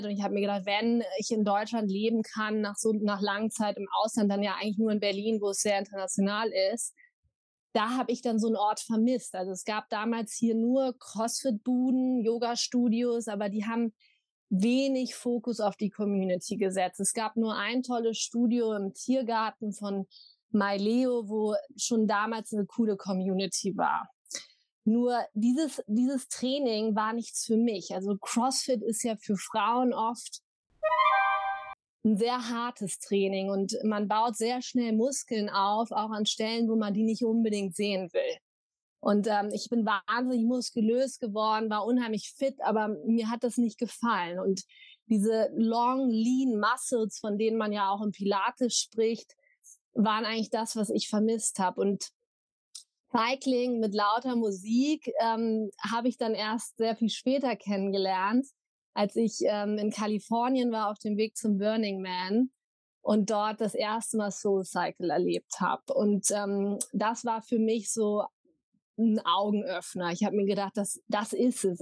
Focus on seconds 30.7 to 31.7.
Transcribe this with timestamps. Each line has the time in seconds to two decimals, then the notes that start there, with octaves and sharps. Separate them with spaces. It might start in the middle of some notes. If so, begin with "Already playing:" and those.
30.83 D#5
30.90 B5
30.97 C6
31.04 D6
31.11 G5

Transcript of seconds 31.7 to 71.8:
ein sehr hartes Training und man baut sehr schnell Muskeln auf, auch an Stellen, wo man die nicht unbedingt sehen will. Und ähm, ich bin wahnsinnig muskulös geworden, war unheimlich fit, aber mir hat das nicht gefallen. Und diese long, lean Muscles, von denen man ja auch im Pilates spricht, waren eigentlich das, was ich vermisst habe. Und Cycling mit lauter Musik ähm, habe ich dann erst sehr viel später kennengelernt, als ich ähm, in Kalifornien war auf dem Weg zum Burning Man und dort das erste Mal Soul Cycle erlebt habe. Und ähm, das war für mich so ein Augenöffner. Ich habe mir gedacht, das, das ist es.